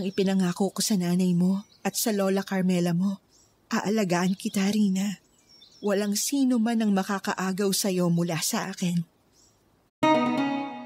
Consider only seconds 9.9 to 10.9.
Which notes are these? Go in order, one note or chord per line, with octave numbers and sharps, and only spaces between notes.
D#4
B3
B3
C#4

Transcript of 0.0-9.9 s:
ipinangako ko sa nanay mo at sa Lola Carmela mo, aalagaan kita, Rina. Walang sino man ang makakaagaw sa iyo mula sa akin.